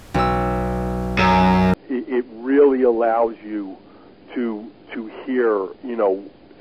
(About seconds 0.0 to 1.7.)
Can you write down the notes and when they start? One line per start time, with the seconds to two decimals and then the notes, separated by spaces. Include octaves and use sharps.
0.14 B1 E6
1.19 F#2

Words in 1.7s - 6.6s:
it, it really allows you to to hear, you know,